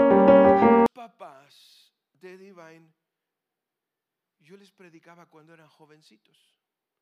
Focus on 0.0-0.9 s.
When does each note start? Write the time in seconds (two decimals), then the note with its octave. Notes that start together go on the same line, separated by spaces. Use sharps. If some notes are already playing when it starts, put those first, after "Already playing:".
Already playing: A#3 C#4
0.10 G3
0.28 C#4
0.45 G4
0.62 A#3